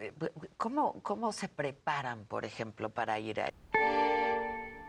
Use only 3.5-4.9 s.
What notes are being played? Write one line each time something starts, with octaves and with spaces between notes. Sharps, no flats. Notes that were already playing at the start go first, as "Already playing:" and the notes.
A#3 D4 G4 A4 D5 A5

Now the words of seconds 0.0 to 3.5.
¿cómo, ¿Cómo se preparan, por ejemplo, para ir a